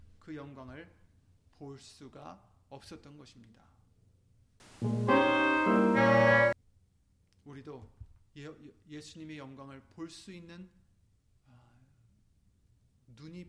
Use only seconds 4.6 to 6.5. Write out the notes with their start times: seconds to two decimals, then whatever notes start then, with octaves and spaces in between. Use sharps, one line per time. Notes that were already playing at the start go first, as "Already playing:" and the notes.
4.82 A#2 G#3
5.08 C#4 D#4 G4 C5 C#5
5.66 G3 A#3 E4 E6
5.95 A#2 C#4
6.27 B4 D5 B5